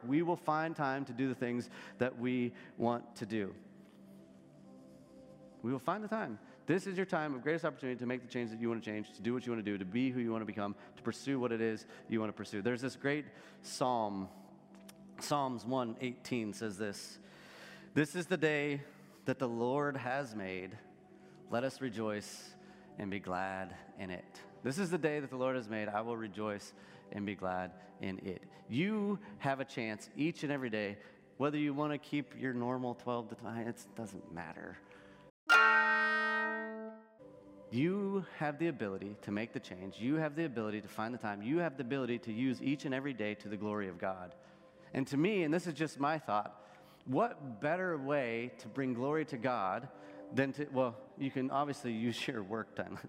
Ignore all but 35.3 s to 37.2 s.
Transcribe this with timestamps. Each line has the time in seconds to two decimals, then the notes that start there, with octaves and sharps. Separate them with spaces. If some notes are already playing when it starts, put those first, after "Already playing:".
35.50 A3 D#4 G4 F6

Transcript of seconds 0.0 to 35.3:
We will find time to do the things that we want to do. We will find the time. This is your time of greatest opportunity to make the change that you want to change, to do what you want to do, to be who you want to become, to pursue what it is you want to pursue. There's this great psalm. Psalms 118 says this This is the day that the Lord has made. Let us rejoice and be glad in it. This is the day that the Lord has made. I will rejoice and be glad in it. You have a chance each and every day, whether you want to keep your normal 12 to 9, it doesn't matter.